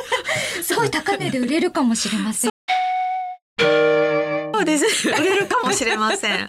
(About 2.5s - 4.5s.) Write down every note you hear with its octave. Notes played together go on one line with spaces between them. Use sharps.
F#5
D#3 A#4 D5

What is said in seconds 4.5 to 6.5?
そうです。売れるかもしれません。